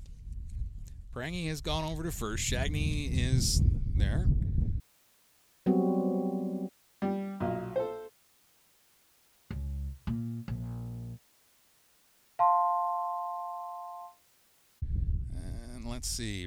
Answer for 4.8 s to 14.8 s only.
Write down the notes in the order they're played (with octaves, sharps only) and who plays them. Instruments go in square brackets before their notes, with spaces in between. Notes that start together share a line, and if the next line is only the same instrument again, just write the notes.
[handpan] F#3 G3 B3 C4 F#4
[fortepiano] G3
B1 A#2
A4 C5
[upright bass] C#2
A#2
A#1
[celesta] F5 A5 C6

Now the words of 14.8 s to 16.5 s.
And let's see.